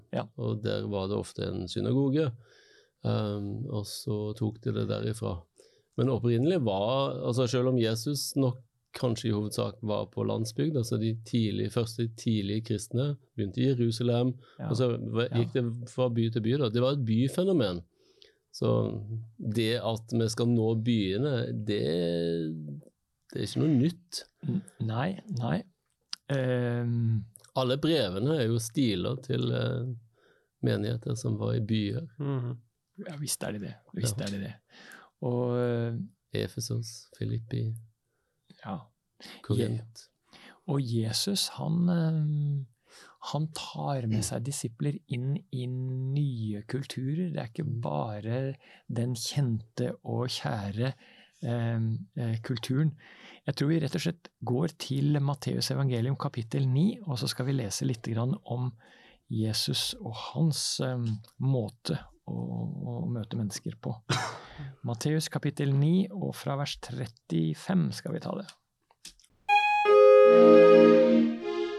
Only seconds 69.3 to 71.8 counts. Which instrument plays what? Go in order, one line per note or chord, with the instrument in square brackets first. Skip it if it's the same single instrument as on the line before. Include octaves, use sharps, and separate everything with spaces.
[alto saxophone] G#5
[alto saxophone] G#4 [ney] C5
[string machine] F3 A#3 D#4
F4 G#4